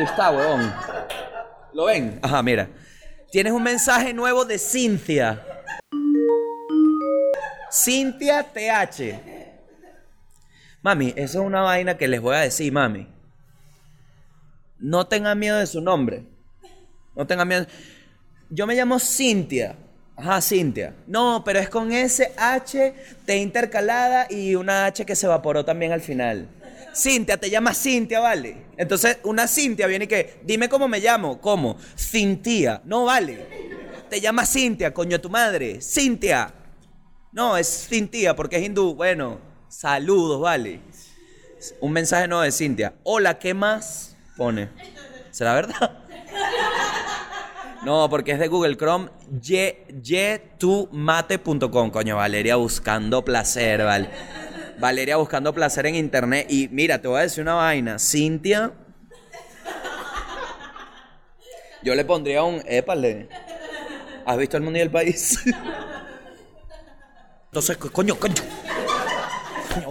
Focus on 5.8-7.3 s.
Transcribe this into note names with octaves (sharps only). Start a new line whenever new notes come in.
D4
A#4
A#5
D#4
D#6
C#5